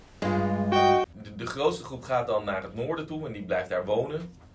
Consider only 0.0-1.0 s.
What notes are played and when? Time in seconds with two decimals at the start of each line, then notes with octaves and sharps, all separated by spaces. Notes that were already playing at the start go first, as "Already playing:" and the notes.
0.22 G2 G#3 F4
0.72 F#4 D#5 G5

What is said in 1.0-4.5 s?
De, de grootste groep gaat dan naar het noorden toe en die blijft daar wonen.